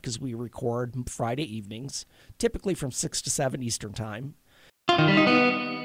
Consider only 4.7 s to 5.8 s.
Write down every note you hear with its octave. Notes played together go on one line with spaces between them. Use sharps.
F4
D#3
G3
D#4
B3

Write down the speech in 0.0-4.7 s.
because we record Friday evenings, typically from 6 to 7 Eastern Time.